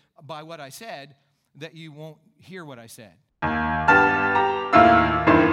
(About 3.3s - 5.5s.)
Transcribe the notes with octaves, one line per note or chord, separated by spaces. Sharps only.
D#2
G2 B3 G4 A5 F6
G4 A#5
D#2 A2 E4 F4 F5 E6
E2 G2 D#3 E4 C5